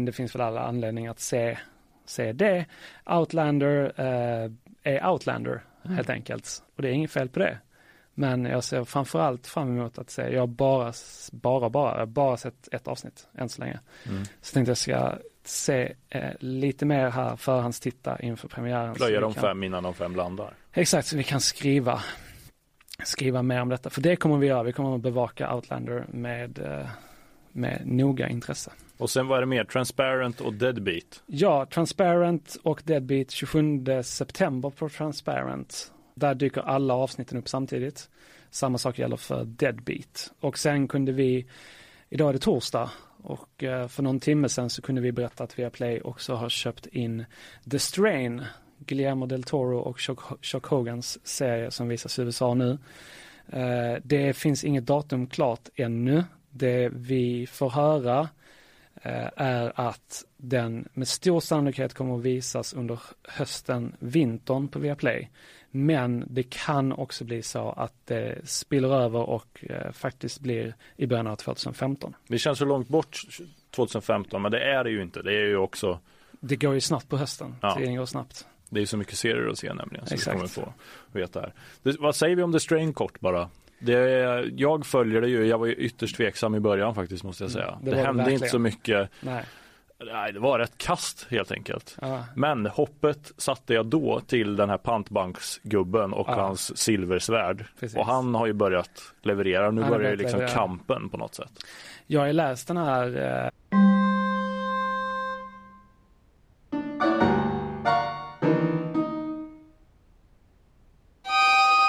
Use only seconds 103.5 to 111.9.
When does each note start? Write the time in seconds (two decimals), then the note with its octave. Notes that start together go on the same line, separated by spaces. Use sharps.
103.72 G3 C5
106.72 D4
107.00 E4 C#5 D5 F#5 D6
107.20 D2 G2 F#5 A#5
107.85 D5 F5 F#5 A#5 C#6
108.42 D#3 E3 D4 D#4
108.94 D#4
111.28 G5 D#6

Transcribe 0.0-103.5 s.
det finns väl alla anledningar att se, se det. Outlander eh, är Outlander helt enkelt. Och det är inget fel på det. Men jag ser framförallt fram emot att se, jag har bara, bara, bara, bara sett ett avsnitt än så länge. Mm. Så tänkte jag ska se eh, lite mer här förhandstitta inför premiären. Plöja de kan- fem innan de fem landar. Exakt, så vi kan skriva, skriva mer om detta. För det kommer vi göra, vi kommer att bevaka Outlander med, eh, med noga intresse. Och sen var det mer Transparent och Deadbeat. Ja, Transparent och Deadbeat 27 september på Transparent. Där dyker alla avsnitten upp samtidigt. Samma sak gäller för Deadbeat. Och sen kunde vi, idag är det torsdag och eh, för någon timme sen så kunde vi berätta att Viaplay också har köpt in The Strain, Guillermo del Toro och Chuck, Hogans serie som visas i USA nu. Eh, Det finns inget datum klart ännu. Det vi får höra eh, är att den med stor sannolikhet kommer att visas under hösten, vintern på Viaplay. Men det kan också bli så att det spiller över och eh, faktiskt blir i början av 2015. Det känns så långt bort 2015 men det är det ju inte. Det är ju också Det går ju snabbt på hösten, Ja. tiden går snabbt. Det är så mycket serier att se nämligen. Så Exakt. vi kommer få veta här. Det, vad säger vi om The Strain kort bara? Det, jag följer det ju. Jag var ju ytterst tveksam i början faktiskt måste jag säga. Mm, det det det hände inte så mycket. Nej. Nej, det var rätt kast helt enkelt. Ja. Men hoppet satte jag då till den här pantbanksgubben och Ja. hans silversvärd. Precis. Och han har ju börjat leverera. Nu Han börjar ju liksom leverera. kampen på något sätt. Jag har läst den här